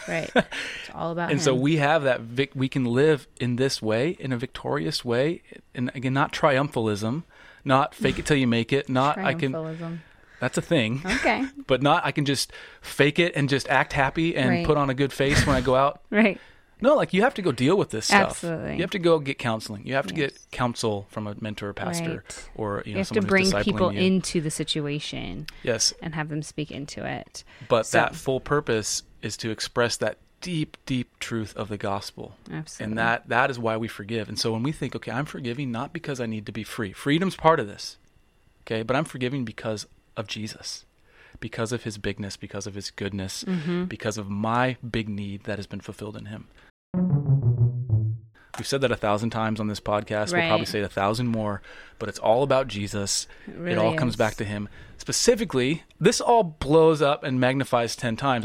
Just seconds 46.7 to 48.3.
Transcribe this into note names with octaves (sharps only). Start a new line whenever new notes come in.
F#3
D3
C#3
B2
B2
A2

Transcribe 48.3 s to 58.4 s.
We've said that a thousand times on this podcast. Right. We'll probably say it a thousand more, but it's all about Jesus. It, really it all is. comes back to Him. Specifically, this all blows up and magnifies 10 times.